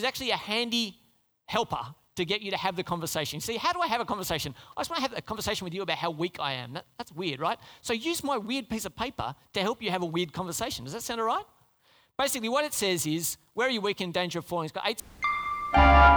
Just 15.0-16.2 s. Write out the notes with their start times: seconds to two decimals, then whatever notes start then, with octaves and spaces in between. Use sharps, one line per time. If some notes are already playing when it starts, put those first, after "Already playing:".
15.23 D6 C7
15.74 C#2 C#4 D5 F5 G5 G#5 B5